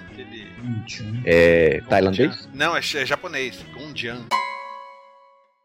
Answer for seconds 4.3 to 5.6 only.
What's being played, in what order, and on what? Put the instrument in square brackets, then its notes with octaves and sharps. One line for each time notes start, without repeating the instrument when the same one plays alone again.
[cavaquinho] C#5 B5 C6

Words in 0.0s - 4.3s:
Aquele. É. Tailandês? Não, é, é japonês. Gonjian.